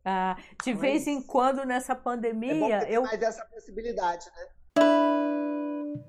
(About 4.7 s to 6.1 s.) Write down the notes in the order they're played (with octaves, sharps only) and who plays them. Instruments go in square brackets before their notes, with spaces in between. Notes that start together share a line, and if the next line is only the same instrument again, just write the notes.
[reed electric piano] D4 D5 [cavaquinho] E4 B4